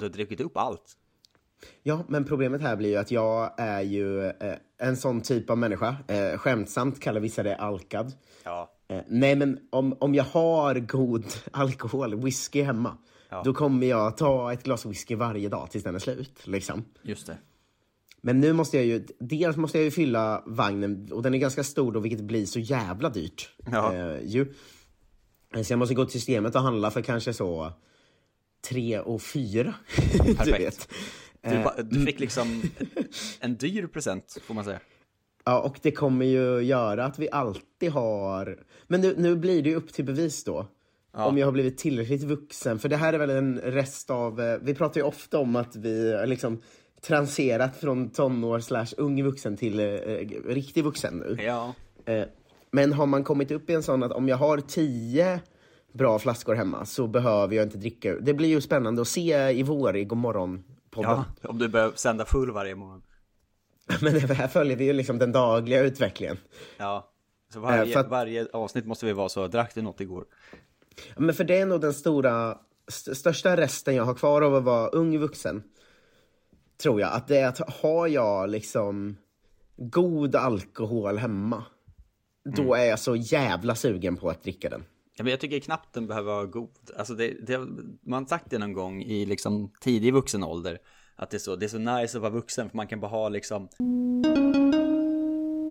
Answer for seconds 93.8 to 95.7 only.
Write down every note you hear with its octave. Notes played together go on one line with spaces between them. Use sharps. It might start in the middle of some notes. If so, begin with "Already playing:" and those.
Already playing: B3
D#4
C#4
C#4
D#4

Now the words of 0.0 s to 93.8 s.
du har druckit upp allt. Ja, men problemet här blir ju att jag är ju eh, en sån typ av människa. Eh, skämtsamt kallar vissa det alkad. Ja, Eh, nej, men om, om jag har god alkohol, whisky hemma, Ja. då kommer jag ta ett glas whisky varje dag tills den är slut. Liksom. just det. Men nu måste jag ju, dels måste jag ju fylla vagnen, och den är ganska stor då, vilket blir så jävla dyrt. Ja. Eh, ju. Eh, Så jag måste gå till systemet och handla för kanske så tre och fyra. du Perfekt. vet. Du, Eh, ba- du fick liksom en dyr present, får man säga. Ja, och det kommer ju göra att vi alltid har... Men nu, nu blir det ju upp till bevis då. Om jag har blivit tillräckligt vuxen. För det här är väl en rest av... eh, Vi pratar ju ofta om att vi liksom transerat från tonår slash ung vuxen till eh, eh, riktig vuxen nu. Ja, Eh, men har man kommit upp i en sån att om jag har tio bra flaskor hemma så behöver jag inte dricka. Det blir ju spännande att se i vår i Godmorgon-podden. ja. om du börjar sända full varje morgon. Men det här följer vi ju liksom den dagliga utvecklingen. Ja, så varje, Eh, att- varje avsnitt måste vi vara så, drack du något igår? Men för det är nog den stora, st största resten jag har kvar av att vara ung vuxen. Tror jag. Att det är att har jag liksom god alkohol hemma. Då är jag så jävla sugen på att dricka den. Ja, men jag tycker knappt den behöver vara god. Alltså det, det, man har sagt det någon gång i liksom tidig vuxen ålder. Att det är, så, det är så nice att vara vuxen för man kan bara ha liksom